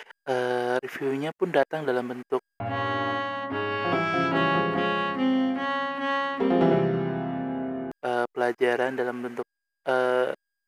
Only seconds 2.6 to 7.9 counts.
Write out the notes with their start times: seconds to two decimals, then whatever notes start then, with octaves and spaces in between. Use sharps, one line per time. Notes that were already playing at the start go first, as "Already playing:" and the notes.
Already playing: G2 A#2
2.68 C#4
3.51 G#2 C#4
3.84 F3
3.92 E3 G3 E4
4.13 C#3 F3
4.33 E3 G3 C#4
4.54 F3 G#3
4.75 F3 G#3 C#4
5.16 C4
5.57 C#4
5.99 C#4
6.40 G3 A#3 C4
6.50 F3 G#3
6.61 E3 G3
6.71 C3 E3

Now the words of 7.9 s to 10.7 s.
uh, pelajaran, dalam bentuk uh,